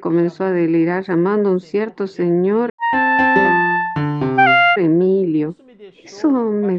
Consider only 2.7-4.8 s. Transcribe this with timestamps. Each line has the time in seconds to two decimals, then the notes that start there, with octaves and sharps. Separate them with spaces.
2.81 A#5
2.93 C4 A5
3.19 C4
3.36 G3
3.45 F3
3.96 D3
4.21 C3
4.38 G5
4.47 F5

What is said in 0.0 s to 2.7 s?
comenzó a delirar llamando a un cierto señor